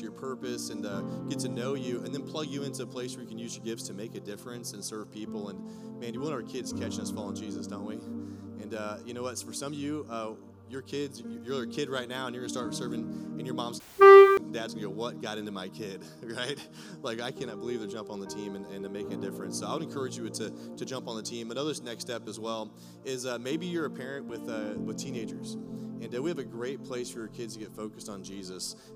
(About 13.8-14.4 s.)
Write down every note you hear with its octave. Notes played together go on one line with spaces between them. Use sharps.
G4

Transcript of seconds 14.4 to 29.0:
and dad's gonna go, "What got into my kid?" right? Like I cannot believe they're jump on the team and, and to make a difference. So I would encourage you to to jump on the team. Another next step as well is uh, maybe you're a parent with uh, with teenagers, and uh, we have a great place for your kids to get focused on Jesus,